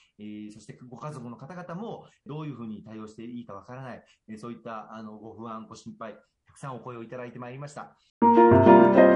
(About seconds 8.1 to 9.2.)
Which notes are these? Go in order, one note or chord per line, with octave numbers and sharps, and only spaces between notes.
A#3
F4 A#4
C3
G3 A#3 F4
G3
C4 F4 C5 D#5